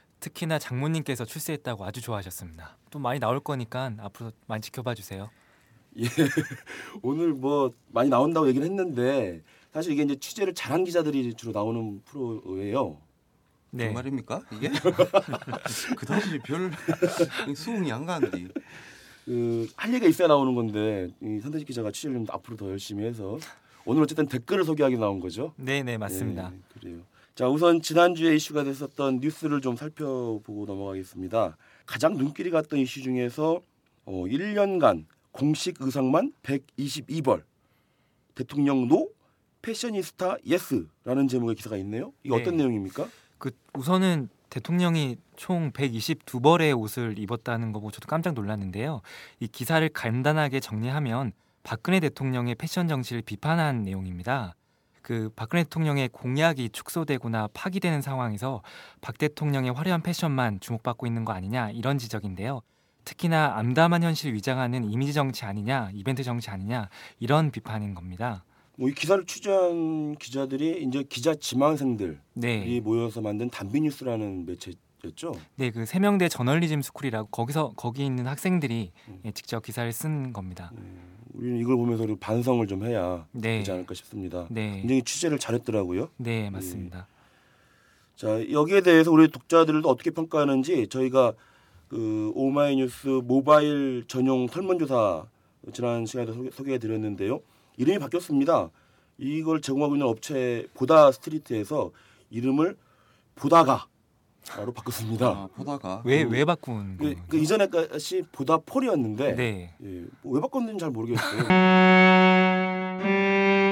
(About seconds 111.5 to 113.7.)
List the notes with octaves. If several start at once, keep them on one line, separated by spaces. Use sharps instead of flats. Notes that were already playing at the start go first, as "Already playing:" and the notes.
Already playing: F#3
G3